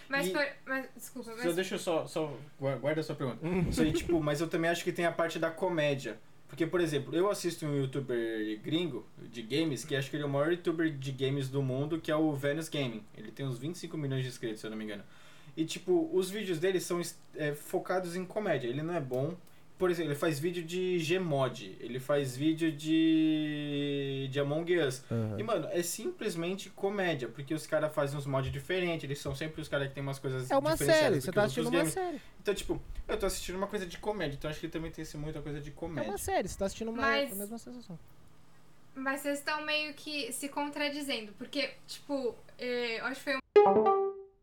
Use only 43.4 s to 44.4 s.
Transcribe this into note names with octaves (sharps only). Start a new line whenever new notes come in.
G#4
G3
A3
G4